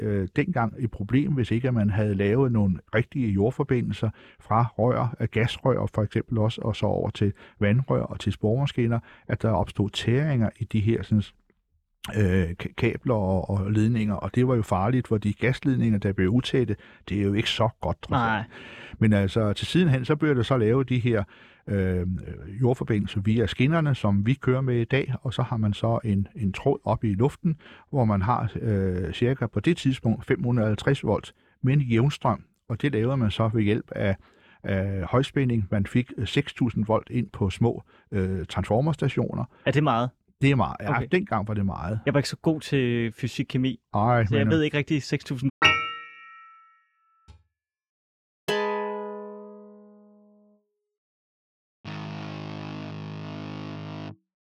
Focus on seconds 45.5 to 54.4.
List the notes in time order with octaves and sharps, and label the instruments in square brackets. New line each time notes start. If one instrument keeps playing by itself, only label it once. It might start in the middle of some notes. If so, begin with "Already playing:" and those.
[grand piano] E6 A#6 C#7 D7 E7 F7
[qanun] G#3 B4 G#5 A5
[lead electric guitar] G#2 D#3